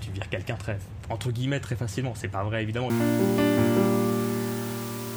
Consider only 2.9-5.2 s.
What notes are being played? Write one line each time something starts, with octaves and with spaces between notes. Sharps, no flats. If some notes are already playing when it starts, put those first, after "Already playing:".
Already playing: A#2
D4
G3
D4
A#2
G3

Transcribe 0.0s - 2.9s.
Tu vires quelqu'un très, entre guillemets, très facilement. C'est pas vrai, évidemment.